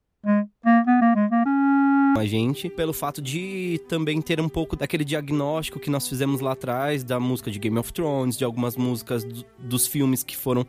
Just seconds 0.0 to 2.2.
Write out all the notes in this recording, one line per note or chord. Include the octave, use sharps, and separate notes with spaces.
G#3
A#3
B3
A#3
G#3
A#3
C#4